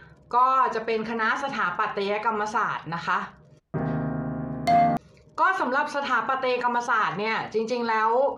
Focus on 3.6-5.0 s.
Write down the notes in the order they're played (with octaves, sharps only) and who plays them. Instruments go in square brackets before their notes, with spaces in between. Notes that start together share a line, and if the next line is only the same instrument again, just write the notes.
[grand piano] D2 C3 D#3 A#3
[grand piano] F2 D#3 A#3 D4 G4 [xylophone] F5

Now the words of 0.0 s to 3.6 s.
ก็จะเป็นคณะสถาปัตยกรรมศาสตร์นะคะ